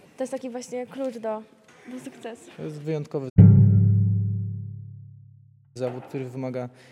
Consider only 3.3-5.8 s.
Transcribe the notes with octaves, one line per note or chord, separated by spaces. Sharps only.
G#2 C#3 F3 G3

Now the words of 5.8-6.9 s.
zawód, który wymaga